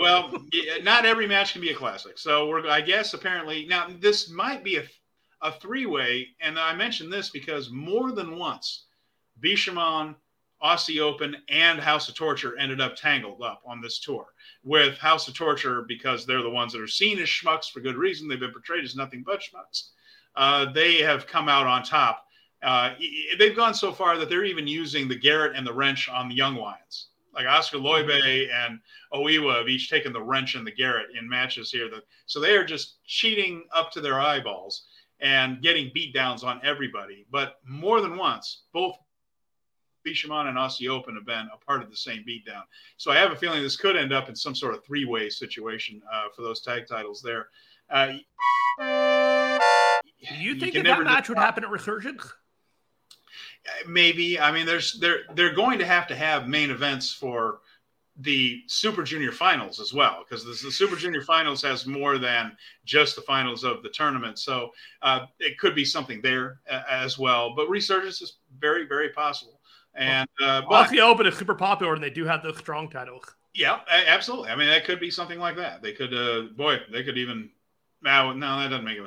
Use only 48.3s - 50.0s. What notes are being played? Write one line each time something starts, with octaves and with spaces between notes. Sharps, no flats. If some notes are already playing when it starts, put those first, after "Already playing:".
B5 C#6
C4 D5
B4 C#5 D5 F5 A5